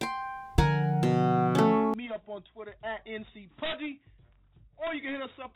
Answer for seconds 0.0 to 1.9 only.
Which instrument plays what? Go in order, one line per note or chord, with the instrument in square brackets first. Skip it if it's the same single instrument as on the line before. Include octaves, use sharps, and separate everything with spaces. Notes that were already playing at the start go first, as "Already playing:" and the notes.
[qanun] G5 C6
[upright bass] D3 F3 [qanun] A#4 F#5 G#5
[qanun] B2
A3 C#4